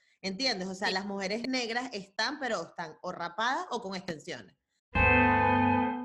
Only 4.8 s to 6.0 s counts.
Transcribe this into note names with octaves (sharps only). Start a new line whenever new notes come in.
D2 G2 A3 B3 C5 G#5